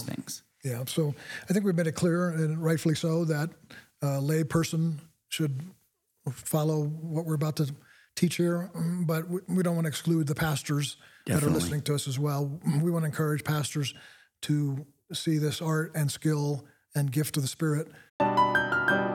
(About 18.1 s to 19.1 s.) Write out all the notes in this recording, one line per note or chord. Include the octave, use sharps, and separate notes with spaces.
B2 G3 D4 A5
B5
G6
F6
B2 G3 D4 G6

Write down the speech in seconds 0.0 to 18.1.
Yeah. things. Yeah, so I think we've made it clear, and rightfully so, that a lay person should follow what we're about to teach here, but we we don't want to exclude the pastors that are listening to us as well. We want to encourage pastors to see this art and skill and gift of the Spirit